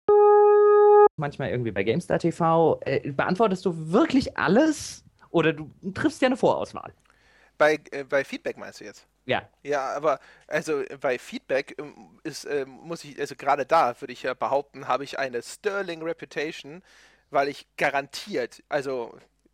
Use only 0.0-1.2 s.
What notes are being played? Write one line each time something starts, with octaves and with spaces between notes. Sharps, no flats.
G#4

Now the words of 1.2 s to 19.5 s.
manchmal irgendwie bei GameStar TV, äh, beantwortest du wirklich alles oder du triffst ja eine Vorauswahl. Bei, äh, bei Feedback meinst du jetzt? Ja, Ja, aber also äh, bei Feedback ähm, ist, ähm, muss ich, also gerade da würde ich ja behaupten, habe ich eine Sterling Reputation, weil ich garantiert, also